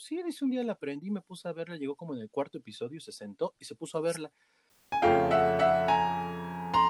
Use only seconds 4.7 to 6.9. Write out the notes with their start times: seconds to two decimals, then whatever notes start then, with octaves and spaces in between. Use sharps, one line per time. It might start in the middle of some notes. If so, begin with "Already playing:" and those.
4.92 G#5
5.02 F2 C#3 F3 A3 C#4 F5 G5
5.31 E5 F#5
5.59 E5 F#5
5.88 G#5 A#5
6.74 A#5 C6